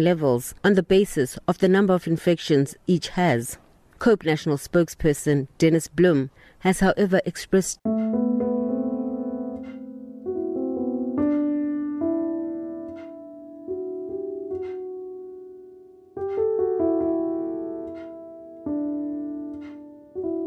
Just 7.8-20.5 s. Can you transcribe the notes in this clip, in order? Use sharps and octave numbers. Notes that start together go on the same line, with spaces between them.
A3
B3
B3
C4
F#4
E4
C4
B3
D4
E4
F#4
G4
F#4
G4
A4
F#4
E4
E4
D4
F#4
E4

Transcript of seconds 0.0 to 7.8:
levels on the basis of the number of infections each has. COPE National spokesperson Dennis Bloem has, however, expressed